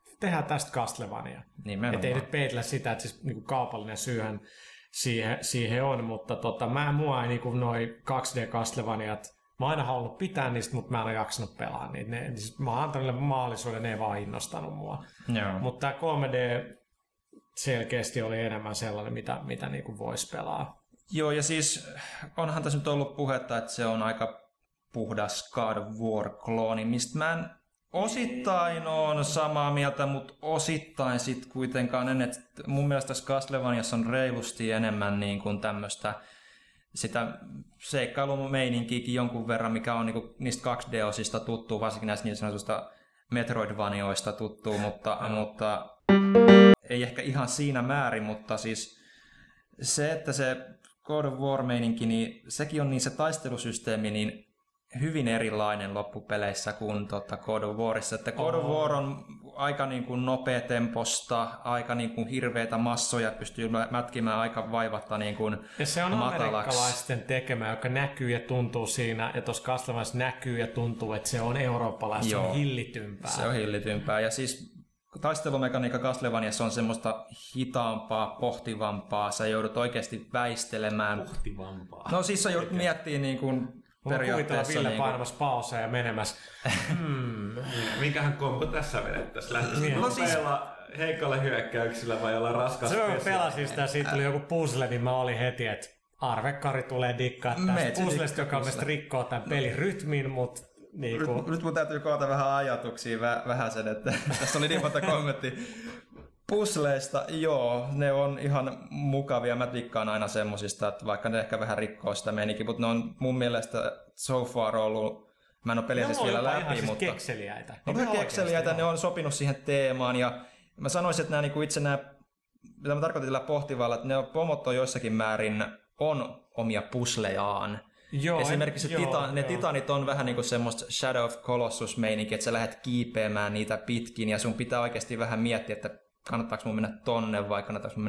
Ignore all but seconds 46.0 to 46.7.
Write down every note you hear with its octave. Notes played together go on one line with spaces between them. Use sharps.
G3
A#3
G3